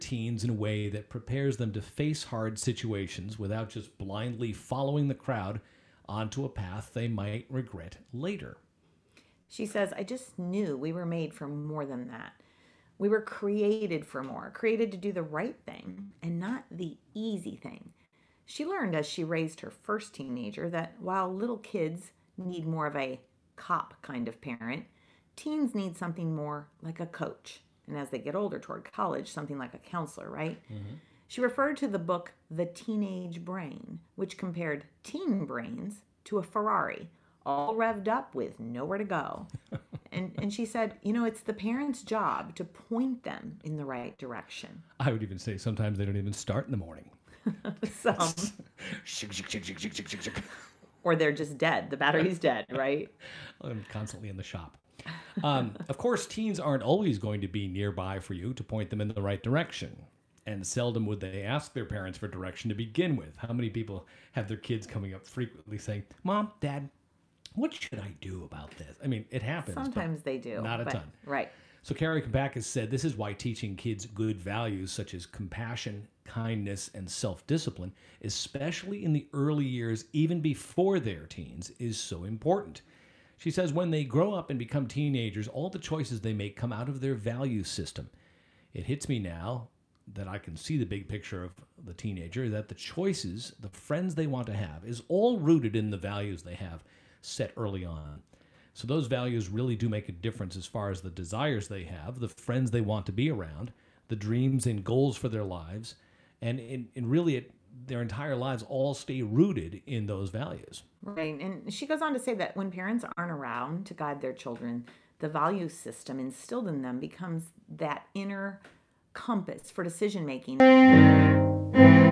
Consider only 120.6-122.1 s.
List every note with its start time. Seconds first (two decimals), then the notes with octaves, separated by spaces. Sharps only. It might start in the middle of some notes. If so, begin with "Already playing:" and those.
Already playing: C4
120.88 G2 D#3
121.75 G#2 E3 C4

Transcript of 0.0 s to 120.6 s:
teens in a way that prepares them to face hard situations without just blindly following the crowd onto a path they might regret later. She says, I just knew we were made for more than that. We were created for more, created to do the right thing and not the easy thing. She learned as she raised her first teenager that while little kids need more of a cop kind of parent, teens need something more like a coach. And as they get older toward college, something like a counselor, right? Mm-hmm. She referred to the book The Teenage Brain, which compared teen brains to a Ferrari, all revved up with nowhere to go. and, and she said, you know, it's the parent's job to point them in the right direction. I would even say sometimes they don't even start in the morning. Some, or they're just dead. The battery's dead, right? I'm constantly in the shop. Um, of course, teens aren't always going to be nearby for you to point them in the right direction. And seldom would they ask their parents for direction to begin with. How many people have their kids coming up frequently saying, Mom, Dad, what should I do about this? I mean, it happens. Sometimes they do. Not a but- ton. Right. So Kari Kampakis said this is why teaching kids good values such as compassion, kindness, and self-discipline, especially in the early years, even before they're teens, is so important. She says when they grow up and become teenagers, all the choices they make come out of their value system. It hits me now that I can see the big picture of the teenager that the choices, the friends they want to have, is all rooted in the values they have set early on. So those values really do make a difference as far as the desires they have, the friends they want to be around, the dreams and goals for their lives, and in, and really it, their entire lives all stay rooted in those values. Right. And she goes on to say that when parents aren't around to guide their children, the value system instilled in them becomes that inner compass for decision making